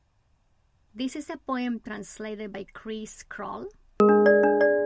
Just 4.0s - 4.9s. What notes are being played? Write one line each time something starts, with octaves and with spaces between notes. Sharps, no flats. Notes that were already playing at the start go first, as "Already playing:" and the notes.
Already playing: G#3 A#4
D4
D5
D4
D5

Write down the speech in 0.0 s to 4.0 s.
This is a poem translated by Chris Kroll,